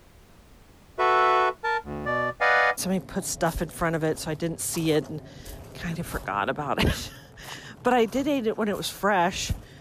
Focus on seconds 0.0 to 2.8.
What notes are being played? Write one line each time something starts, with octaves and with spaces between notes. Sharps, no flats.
F#4 A4 B4 E5
A#4 A5
D2
B2 D5
B4 D5 D#5 F5 F#5 G#5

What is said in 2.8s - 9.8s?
Somebody put stuff in front of it, so I didn't see it and kind of forgot about it. but I did eat it when it was fresh,